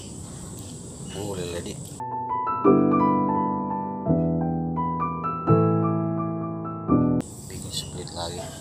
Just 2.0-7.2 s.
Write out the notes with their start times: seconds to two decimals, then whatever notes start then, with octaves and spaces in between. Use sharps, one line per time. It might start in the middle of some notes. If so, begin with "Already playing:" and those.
Already playing: B2 B3 A5
2.11 A5
2.29 B5
2.47 E6
2.64 G2 D3 G3 B3 E4 D6
2.91 D6
3.00 B5
3.28 A5
3.35 B5
3.70 A5
4.06 E2 E3 B3 D4 E5
4.41 G5
4.76 B5
5.00 D6
5.24 E6
5.47 A2 E3 A3 E4 E6
5.83 D6
6.18 D6
6.41 D6
6.65 E6
6.88 E2 B2 B3 D4 D6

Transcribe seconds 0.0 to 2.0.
Boleh lah di